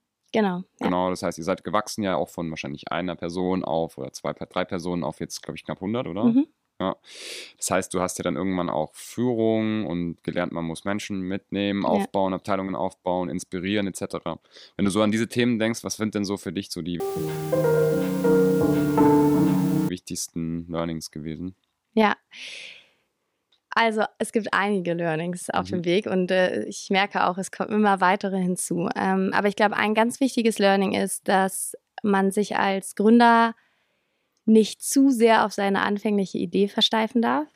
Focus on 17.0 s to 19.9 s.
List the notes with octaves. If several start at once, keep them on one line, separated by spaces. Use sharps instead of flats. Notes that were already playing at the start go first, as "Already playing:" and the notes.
Already playing: G4
D#2 D#3
D#2 D#3 C5
A#4
C5
F#2 D#3
F#2 D#3 A#4
D2 D3
D2 D3 A4
F#2 D#3
D#3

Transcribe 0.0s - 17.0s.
Genau. Genau, das heißt, ihr seid gewachsen ja auch von wahrscheinlich einer Person auf oder zwei, drei Personen auf jetzt, glaube ich, knapp 100, oder? Mhm. Ja. Das heißt, du hast ja dann irgendwann auch Führung und gelernt, man muss Menschen mitnehmen, aufbauen, ja. Abteilungen aufbauen, inspirieren etc. Wenn du so an diese Themen denkst, was sind denn so für dich so die